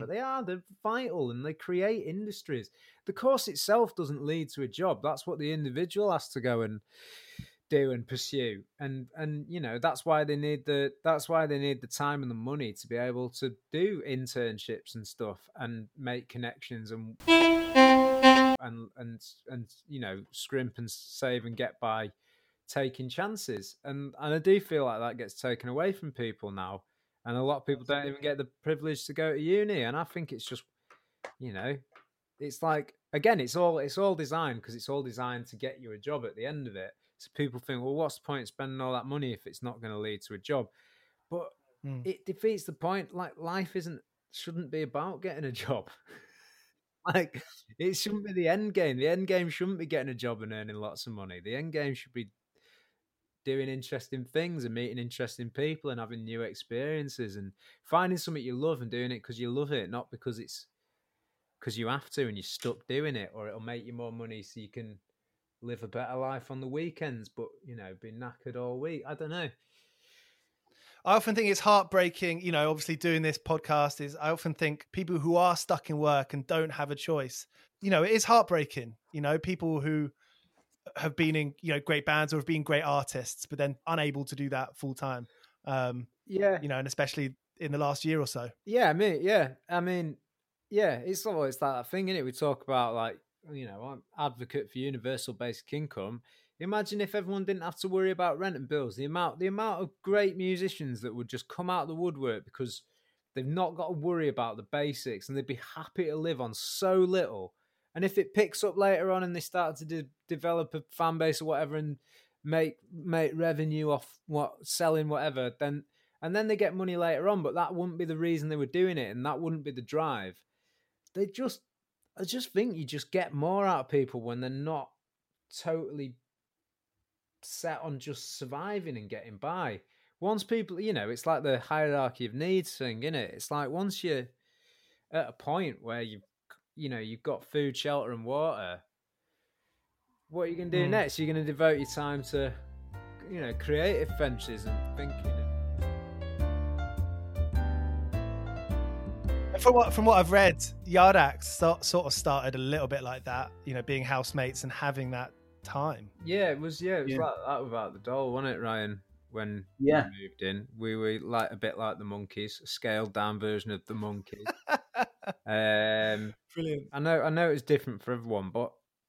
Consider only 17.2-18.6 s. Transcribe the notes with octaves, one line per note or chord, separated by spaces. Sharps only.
E4
C4
C4